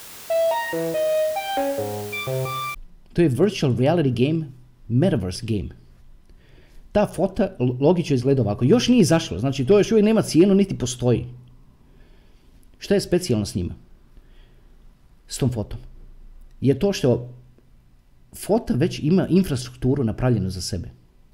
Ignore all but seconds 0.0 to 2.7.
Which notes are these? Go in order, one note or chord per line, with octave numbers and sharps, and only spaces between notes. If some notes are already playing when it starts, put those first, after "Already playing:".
E5
A#5
E3
D#5
G5
C#4
G#2
D6
C3
D6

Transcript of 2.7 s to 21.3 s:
To je virtual reality game, metaverse game. Ta fota logično izgleda ovako. Još nije izašlo, znači to još uvijek nema cijenu niti postoji. Šta je specijalno s njima? S tom fotom je to što Fota već ima infrastrukturu napravljenu za sebe.